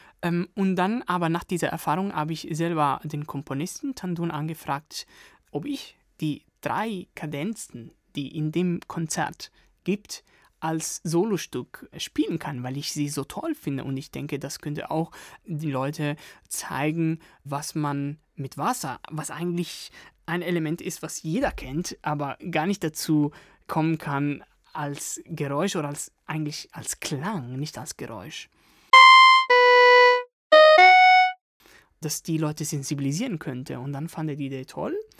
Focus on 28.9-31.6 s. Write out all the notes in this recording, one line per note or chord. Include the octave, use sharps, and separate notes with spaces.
C6
B4
D#5
F#5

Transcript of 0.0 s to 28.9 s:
Ähm, und dann aber nach dieser Erfahrung habe ich selber den Komponisten Tandun angefragt, ob ich die drei Kadenzen, die in dem Konzert gibt, als Solostück spielen kann, weil ich sie so toll finde. Und ich denke, das könnte auch die Leute zeigen, was man mit Wasser, was eigentlich ein Element ist, was jeder kennt, aber gar nicht dazu kommen kann als Geräusch oder als eigentlich als Klang, nicht als Geräusch